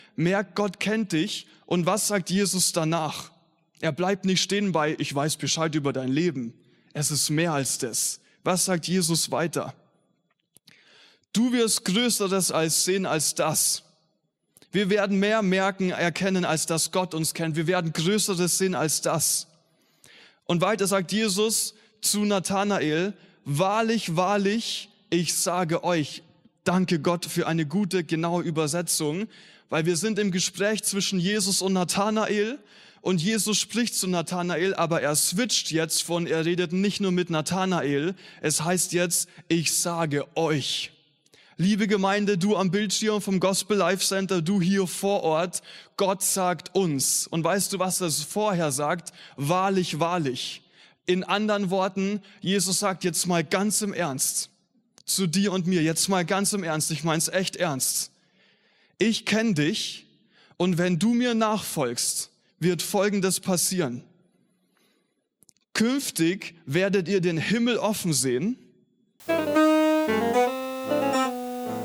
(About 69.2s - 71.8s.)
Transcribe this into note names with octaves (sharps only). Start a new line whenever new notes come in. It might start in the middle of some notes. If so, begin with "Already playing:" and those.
G2 D#3 G#3 E4
D#4
D4
D#4
F#2 D#3 G#3 A3
A#3
B3
C4
A2 F3 A3 D4
C#4
C4
B3
A2 F3 A3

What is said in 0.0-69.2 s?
merkt, Gott kennt dich und was sagt Jesus danach? Er bleibt nicht stehen bei, ich weiß Bescheid über dein Leben. Es ist mehr als das. Was sagt Jesus weiter? Du wirst Größeres als sehen als das. Wir werden mehr merken, erkennen, als dass Gott uns kennt. Wir werden Größeres sehen als das. Und weiter sagt Jesus zu Nathanael, wahrlich, wahrlich, ich sage euch, danke Gott für eine gute, genaue Übersetzung, weil wir sind im Gespräch zwischen Jesus und Nathanael und Jesus spricht zu Nathanael, aber er switcht jetzt von, er redet nicht nur mit Nathanael, es heißt jetzt, ich sage euch. Liebe Gemeinde, du am Bildschirm vom Gospel Life Center, du hier vor Ort, Gott sagt uns. Und weißt du, was das vorher sagt? Wahrlich, wahrlich. In anderen Worten, Jesus sagt jetzt mal ganz im Ernst zu dir und mir, jetzt mal ganz im Ernst, ich mein's echt ernst. Ich kenne dich und wenn du mir nachfolgst, wird Folgendes passieren. Künftig werdet ihr den Himmel offen sehen